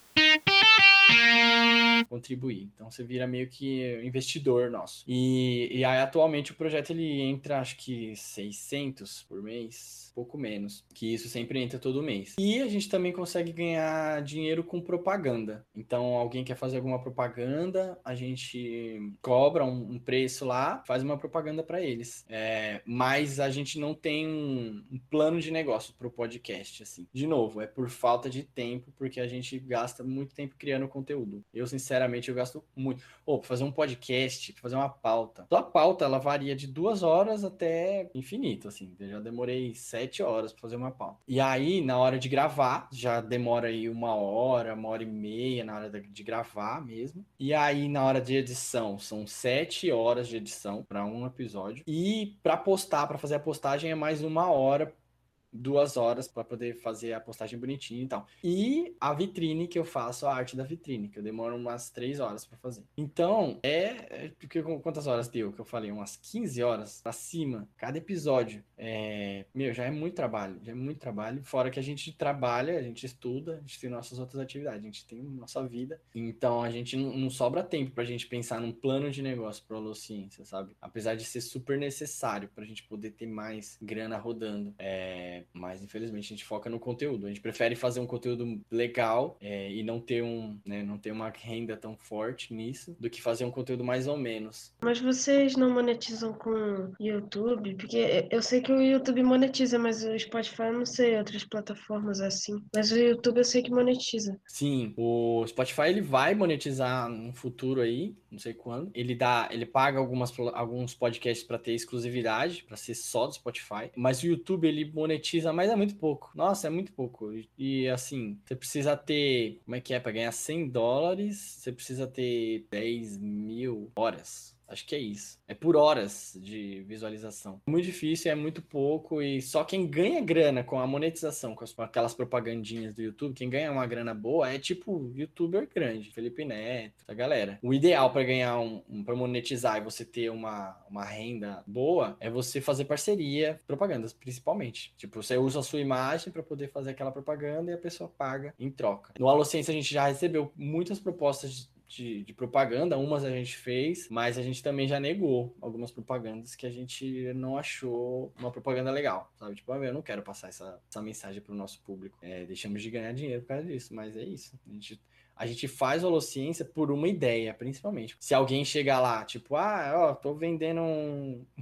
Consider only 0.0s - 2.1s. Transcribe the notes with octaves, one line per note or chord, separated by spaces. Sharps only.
D#4
G4
A4
G4
A#3